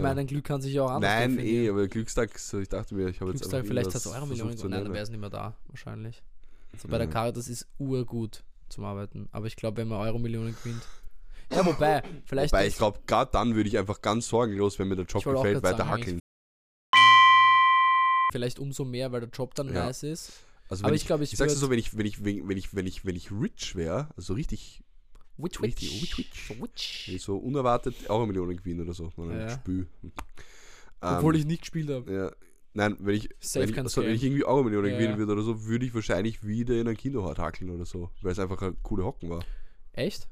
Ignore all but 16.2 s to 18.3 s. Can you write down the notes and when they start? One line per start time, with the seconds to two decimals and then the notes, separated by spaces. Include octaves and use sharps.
16.93 C6 B6 D7 G7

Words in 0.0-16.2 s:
meine, dein Glück kann sich ja auch anders Nein, definieren. eh, aber Glückstag, so, ich dachte mir, ich habe jetzt Glückstag, vielleicht hast du eure Millionen. Nein, dann wäre es nicht mehr da, wahrscheinlich. So bei Ja. der Caritas ist urgut zum Arbeiten. Aber ich glaube, wenn man Euro Millionen gewinnt. Ja, wobei, vielleicht. Wobei ich glaube, gerade dann würde ich einfach ganz sorgenlos, wenn mir der Job ich gefällt, weiter sagen, hackeln.